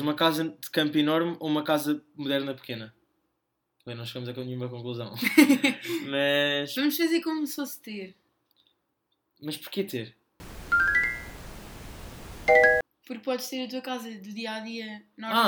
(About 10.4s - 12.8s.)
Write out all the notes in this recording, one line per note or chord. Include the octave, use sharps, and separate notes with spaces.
F6
G6
G#6
B6
C7
B4 D#5 G5 C7
B6
G#6